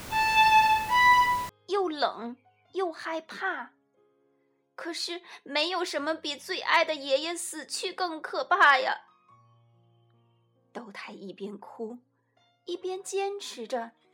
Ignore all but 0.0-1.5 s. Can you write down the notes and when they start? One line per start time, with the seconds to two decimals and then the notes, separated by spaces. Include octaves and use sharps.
0.12 A5
0.91 B5